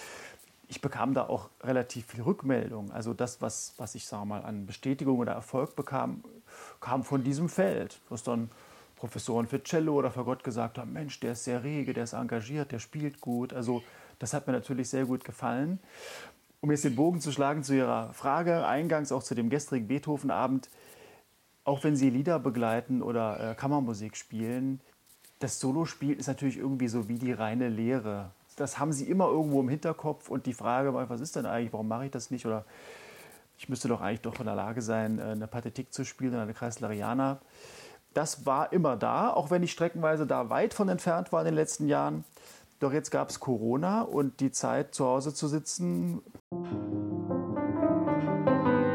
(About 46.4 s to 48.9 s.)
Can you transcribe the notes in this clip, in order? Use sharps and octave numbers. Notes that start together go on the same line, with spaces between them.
F3
G#2
G#2
F3
F3 C4
G#2
D4
G#2
E4
D#4
F3
D#3 D4
G3 D4
G#2 C4
G#2 B3